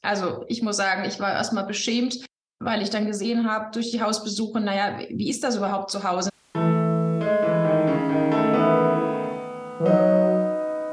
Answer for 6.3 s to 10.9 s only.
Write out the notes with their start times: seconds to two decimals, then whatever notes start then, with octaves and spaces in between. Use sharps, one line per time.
6.55 E3 A3
7.21 G#3
7.42 E3
7.65 D#3
7.87 C#3
8.09 D#3
8.32 A3
8.43 D#3
8.53 E3 B3
9.80 E3
9.85 F#3 D#4